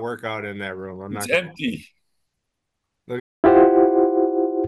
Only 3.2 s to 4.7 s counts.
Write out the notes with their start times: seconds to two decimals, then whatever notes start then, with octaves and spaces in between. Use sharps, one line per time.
3.44 E4 F4 G4 C5 F#5